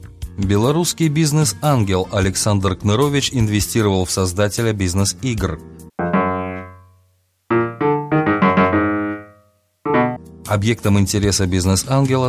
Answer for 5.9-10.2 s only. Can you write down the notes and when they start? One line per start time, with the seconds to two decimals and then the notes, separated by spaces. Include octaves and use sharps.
5.99 F2
6.13 F#2
7.50 A#2
7.81 D3
8.12 D#3
8.26 G#2
8.42 F#2
8.57 F#2
8.73 G#2
9.85 D3
9.94 B2